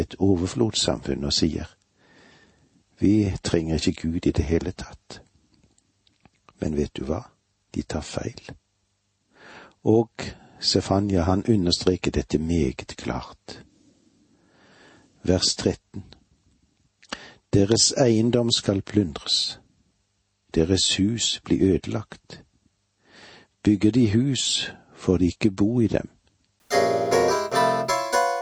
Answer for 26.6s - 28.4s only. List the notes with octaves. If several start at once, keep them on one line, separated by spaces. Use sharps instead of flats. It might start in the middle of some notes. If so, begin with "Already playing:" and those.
A#1 G2 C#4 G#4 D#5 F5
F2 B2 G#3 A#4 C#5
G#3 E4 G4
C2 C3 F3 A3 A5 B5
E4 F4 C#5 E5 F5
F4 B4 C#5 F#5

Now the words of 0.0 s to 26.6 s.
et overflodssamfunn og sier, vi trenger ikke Gud i det hele tatt. Men vet du hva, de tar feil. Og Sefanya, han understreker dette meget klart. Vers 13. Deres eiendom skal plyndres, deres hus blir ødelagt, Bygger de hus, får de ikke bo i dem.